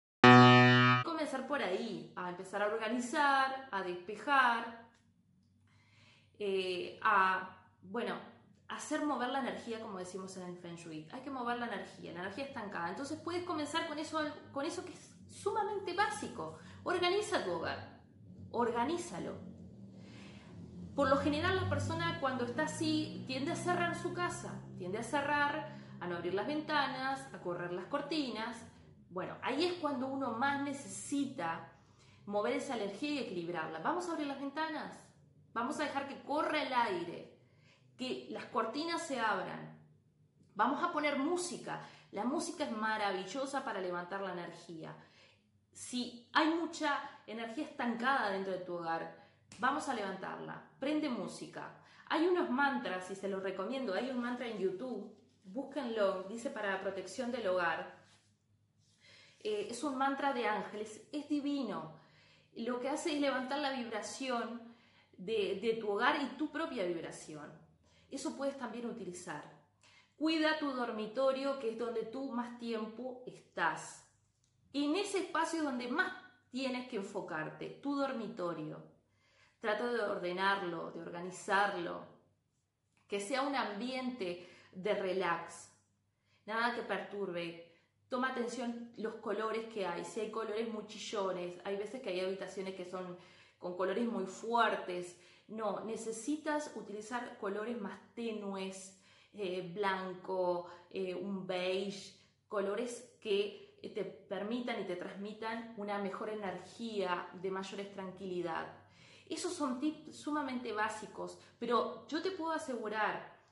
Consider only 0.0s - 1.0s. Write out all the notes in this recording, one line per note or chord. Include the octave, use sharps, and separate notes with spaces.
B2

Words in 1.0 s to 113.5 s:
comenzar por ahí, a empezar a organizar, a despejar, eh, a, bueno, hacer mover la energía, como decimos en el Feng Shui. Hay que mover la energía, la energía estancada. Entonces puedes comenzar con eso, con eso que es sumamente básico. Organiza tu hogar, organízalo. Por lo general la persona cuando está así tiende a cerrar su casa, tiende a cerrar, a no abrir las ventanas, a correr las cortinas. Bueno, ahí es cuando uno más necesita mover esa energía y equilibrarla. Vamos a abrir las ventanas, vamos a dejar que corra el aire, que las cortinas se abran. Vamos a poner música. La música es maravillosa para levantar la energía. Si hay mucha energía estancada dentro de tu hogar, vamos a levantarla. Prende música. Hay unos mantras, y se los recomiendo, hay un mantra en YouTube, búsquenlo, dice para la protección del hogar. Eh, es un mantra de ángeles, es divino. Lo que hace es levantar la vibración de, de tu hogar y tu propia vibración. Eso puedes también utilizar. Cuida tu dormitorio, que es donde tú más tiempo estás en ese espacio donde más tienes que enfocarte, tu dormitorio. Trata de ordenarlo, de organizarlo, que sea un ambiente de relax, nada que perturbe. Toma atención los colores que hay, si hay colores muy chillones, hay veces que hay habitaciones que son con colores muy fuertes. No, necesitas utilizar colores más tenues, eh, blanco, eh, un beige, colores que te permitan y te transmitan una mejor energía, de mayores tranquilidad. Esos son tips sumamente básicos, pero yo te puedo asegurar